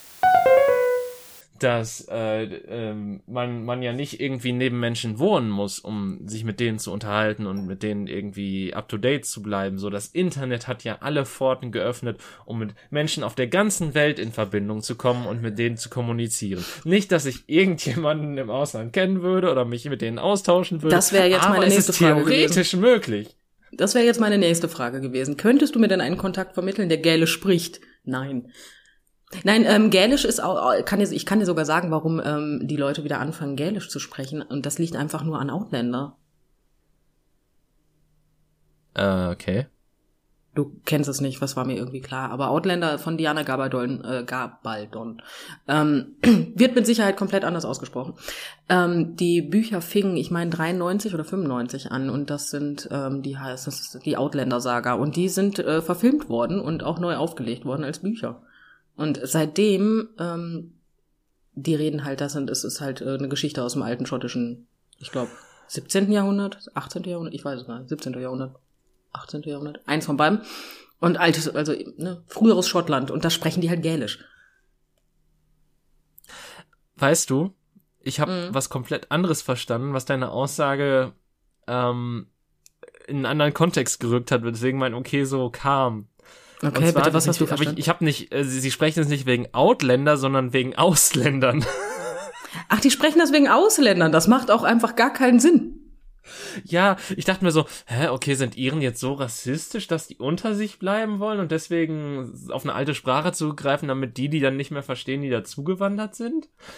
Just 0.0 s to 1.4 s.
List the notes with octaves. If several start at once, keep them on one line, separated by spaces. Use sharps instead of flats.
F#5
F5
C5
C#5
B4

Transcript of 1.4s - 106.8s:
dass äh, ähm, man, man ja nicht irgendwie neben Menschen wohnen muss, um sich mit denen zu unterhalten und mit denen irgendwie up-to-date zu bleiben. So, das Internet hat ja alle Pforten geöffnet, um mit Menschen auf der ganzen Welt in Verbindung zu kommen und mit denen zu kommunizieren. Nicht, dass ich irgendjemanden im Ausland kennen würde oder mich mit denen austauschen würde. Das wäre jetzt meine nächste ist Frage theoretisch möglich. Das wäre jetzt meine nächste Frage gewesen. Könntest du mir denn einen Kontakt vermitteln, der Gälisch spricht? Nein. Nein, ähm, Gälisch ist auch, kann dir, ich kann dir sogar sagen, warum ähm, die Leute wieder anfangen, Gälisch zu sprechen. Und das liegt einfach nur an Outlander. Äh, okay. Du kennst es nicht, was war mir irgendwie klar. Aber Outlander von Diana Gabaldon, äh, Gabaldon ähm, wird mit Sicherheit komplett anders ausgesprochen. Ähm, die Bücher fingen, ich meine, 93 oder 95 an und das sind ähm, die heißt das ist die Outlander-Saga und die sind äh, verfilmt worden und auch neu aufgelegt worden als Bücher. Und seitdem ähm, die reden halt, das sind, es ist halt äh, eine Geschichte aus dem alten schottischen, ich glaube, 17. Jahrhundert, 18. Jahrhundert, ich weiß es gar nicht, 17. Jahrhundert. 18. Jahrhundert, eins von beiden. Und altes, also ne, früheres Schottland. Und da sprechen die halt Gälisch. Weißt du, ich habe mhm. was komplett anderes verstanden, was deine Aussage ähm, in einen anderen Kontext gerückt hat, weswegen mein Okay so kam. Okay, bitte, was hast du verstanden? Ich, ich habe nicht, äh, sie, sie sprechen es nicht wegen Outländer, sondern wegen Ausländern. Ach, die sprechen das wegen Ausländern. Das macht auch einfach gar keinen Sinn. Ja, ich dachte mir so, hä, okay, sind Iren jetzt so rassistisch, dass die unter sich bleiben wollen und deswegen auf eine alte Sprache zugreifen, damit die, die dann nicht mehr verstehen, die dazugewandert sind?